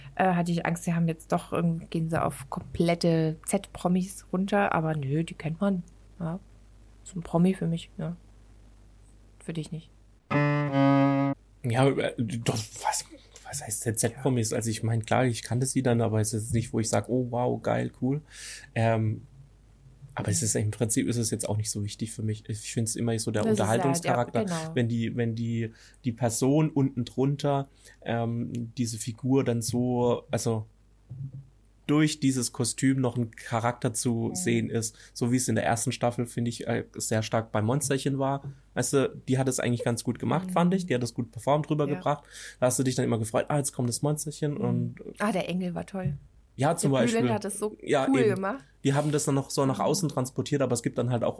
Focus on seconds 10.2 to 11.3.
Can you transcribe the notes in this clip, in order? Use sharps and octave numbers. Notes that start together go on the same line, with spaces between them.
D3
C#3